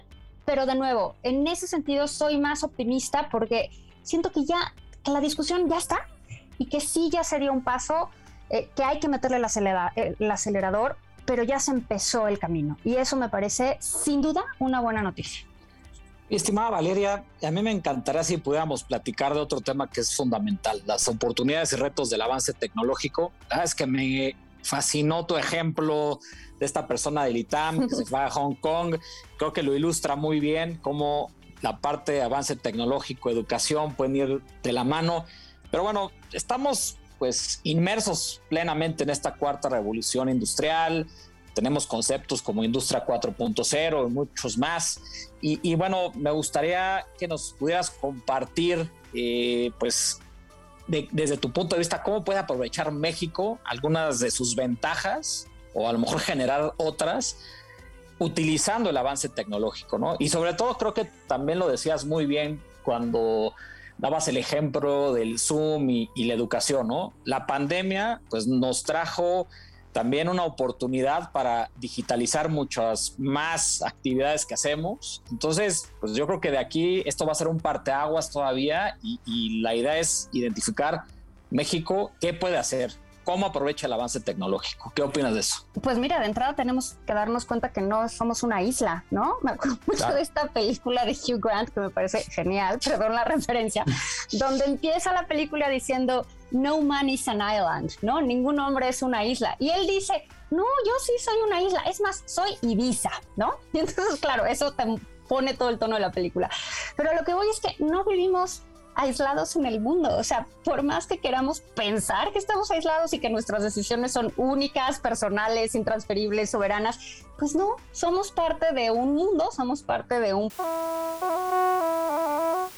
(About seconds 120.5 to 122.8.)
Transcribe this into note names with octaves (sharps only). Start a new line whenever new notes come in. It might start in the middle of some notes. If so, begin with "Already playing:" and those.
F#4
E4
F#4
E4
F#4
F#4
E4
D4
E4
D4
E4
F#4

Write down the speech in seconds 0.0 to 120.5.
pero de nuevo, en ese sentido soy más optimista porque siento que ya la discusión ya está y que sí ya se dio un paso, eh, que hay que meterle el, acelera, el, acelerador, pero ya se empezó el camino. Y eso me parece sin duda una buena noticia. Estimada Valeria, a mí me encantaría si pudiéramos platicar de otro tema que es fundamental, las oportunidades y retos del avance tecnológico. Ah, es que me fascinó tu ejemplo de esta persona del ITAM que se va a Hong Kong. Creo que lo ilustra muy bien cómo la parte de avance tecnológico, educación pueden ir de la mano. Pero bueno, estamos pues inmersos plenamente en esta cuarta revolución industrial. Tenemos conceptos como Industria 4.0 y muchos más. Y, bueno, me gustaría que nos pudieras compartir, eh, pues, de, desde tu punto de vista, cómo puede aprovechar México algunas de sus ventajas o a lo mejor generar otras utilizando el avance tecnológico, ¿no? Y sobre todo creo que también lo decías muy bien cuando dabas el ejemplo del Zoom y, y la educación, ¿no? La pandemia pues nos trajo también una oportunidad para digitalizar muchas más actividades que hacemos. Entonces, pues yo creo que de aquí esto va a ser un parteaguas todavía y, y la idea es identificar México qué puede hacer, cómo aprovecha el avance tecnológico. ¿Qué opinas de eso? Pues mira, de entrada tenemos que darnos cuenta que no somos una isla, ¿no? Me acuerdo mucho claro. de esta película de Hugh Grant que me parece genial, perdón la referencia, donde empieza la película diciendo no man is an island, ¿no? Ningún hombre es una isla. Y él dice, no, yo sí soy una isla, es más, soy Ibiza, ¿no? Y entonces, claro, eso te pone todo el tono de la película. Pero lo que voy es que no vivimos aislados en el mundo. O sea, por más que queramos pensar que estamos aislados y que nuestras decisiones son únicas, personales, intransferibles, soberanas, pues no, somos parte de un mundo, somos parte de un